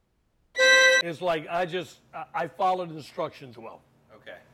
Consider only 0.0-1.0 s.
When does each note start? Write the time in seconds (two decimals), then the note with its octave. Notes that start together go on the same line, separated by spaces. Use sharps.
0.58 C5 B6